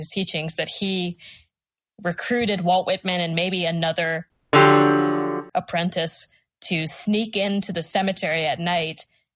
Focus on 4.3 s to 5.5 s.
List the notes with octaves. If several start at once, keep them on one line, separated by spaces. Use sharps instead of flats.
D3 F3 F#3 G4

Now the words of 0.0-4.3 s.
his teachings that he recruited Walt Whitman and maybe another